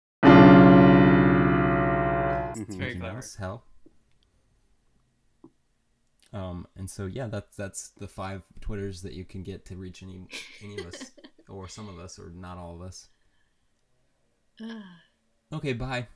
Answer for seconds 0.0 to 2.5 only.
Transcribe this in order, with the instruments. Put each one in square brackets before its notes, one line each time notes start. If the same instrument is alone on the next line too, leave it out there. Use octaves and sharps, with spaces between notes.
[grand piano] B1 C#3 D4 F4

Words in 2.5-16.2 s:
It's Mhm. very Mickey clever. Mouse, Hell. Um, and so yeah, that's that's the five Twitters that you can get to reach any any of us, or some of us, or not all of us. Okay, bye.